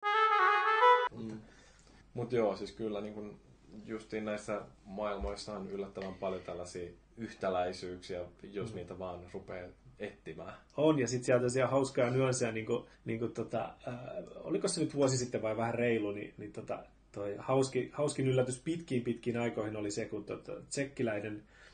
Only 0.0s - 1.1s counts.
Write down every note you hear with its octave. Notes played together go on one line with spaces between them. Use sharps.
G#4
A4
G#4
F#4
G#4
A4
B4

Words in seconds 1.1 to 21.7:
Mm. Mutta Mutta joo, siis kyllä niin kun justiin näissä maailmoissa on yllättävän paljon tällaisia yhtäläisyyksiä, jos mm. niitä vaan rupeaa etsimään. On, ja sitten sieltä siellä hauskaa nyansseja, niin kuin, niin kuin tota, äh, oliko se nyt vuosi sitten vai vähän reilu, niin, niin tota, toi hauski, hauskin yllätys pitkiin pitkiin aikoihin oli se, kun tota, tsekkiläinen,